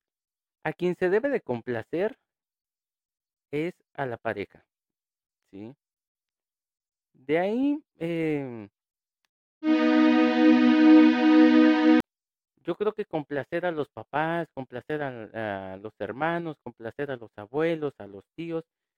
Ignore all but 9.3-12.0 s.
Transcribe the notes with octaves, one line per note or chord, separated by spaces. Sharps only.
B3 D#4